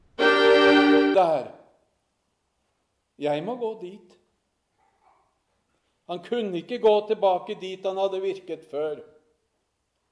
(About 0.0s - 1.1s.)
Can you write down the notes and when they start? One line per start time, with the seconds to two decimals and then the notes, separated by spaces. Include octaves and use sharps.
0.19 D4 G4 A#4 G5